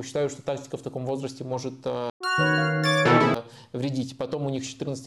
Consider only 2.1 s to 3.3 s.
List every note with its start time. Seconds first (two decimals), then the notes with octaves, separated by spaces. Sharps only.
2.23 F#4 F6
2.38 D#3 B4 C#5
2.58 F5
2.83 C#5 D6 A6
3.05 B2 D#3 E3 A4
3.20 A#3 C4 E4 G#4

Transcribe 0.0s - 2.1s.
считают, что тактика в таком возрасте может